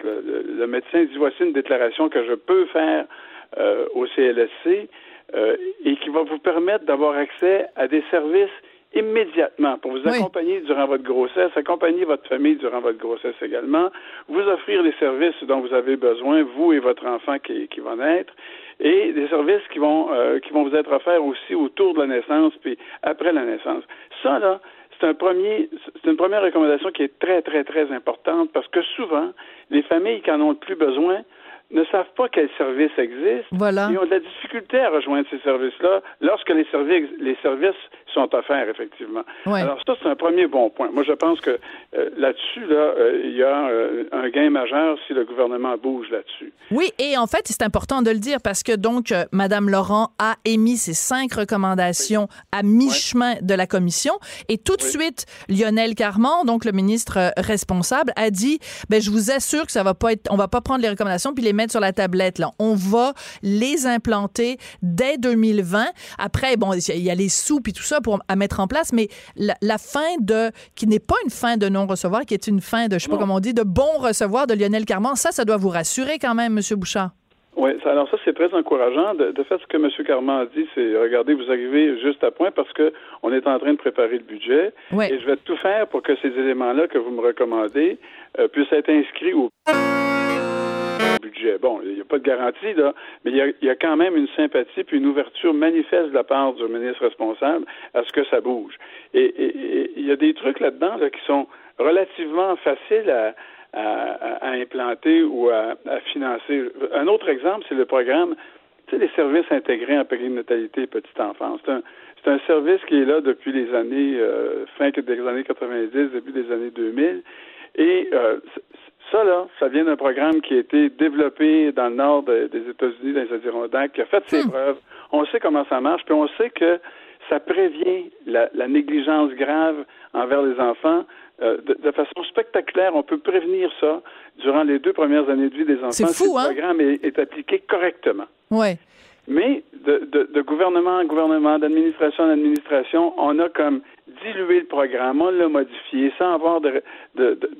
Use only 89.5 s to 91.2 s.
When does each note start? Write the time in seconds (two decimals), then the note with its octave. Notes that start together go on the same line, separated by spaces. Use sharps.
89.67 D#4
89.72 A#2 F3 C#4
90.28 A#3
90.35 C4
90.99 D#3 F#3 A3